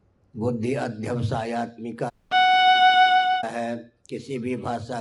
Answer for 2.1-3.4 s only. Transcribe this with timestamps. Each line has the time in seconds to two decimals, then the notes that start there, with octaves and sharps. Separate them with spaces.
2.32 F#5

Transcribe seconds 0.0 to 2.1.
बुद्धि अध्यवसायत्मिका